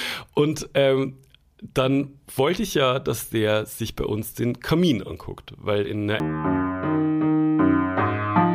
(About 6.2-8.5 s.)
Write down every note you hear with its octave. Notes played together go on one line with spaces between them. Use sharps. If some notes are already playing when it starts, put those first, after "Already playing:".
Already playing: D#2
F#2
D#3
D#3
F#2
G#2 D#4
F3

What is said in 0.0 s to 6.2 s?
Und ähm, dann wollte ich ja, dass der sich bei uns den Kamin anguckt, weil in einer